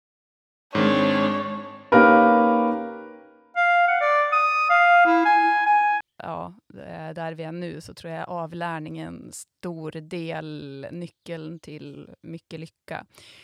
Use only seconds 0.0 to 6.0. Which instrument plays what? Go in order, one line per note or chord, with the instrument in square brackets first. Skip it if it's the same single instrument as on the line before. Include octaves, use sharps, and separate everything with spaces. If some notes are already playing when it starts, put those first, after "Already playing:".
[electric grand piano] G#2 D#3 C4 [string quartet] G#3 D4 [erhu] C#5
[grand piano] A#3 C#4 D#4 G4 A#4 B4
[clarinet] F5
F#5
D5
D#6
F5
E4
G#5
G#5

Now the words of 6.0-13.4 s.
ja, eh, där vi är nu, så tror jag avlärning är en stor del, nyckeln till mycket lycka.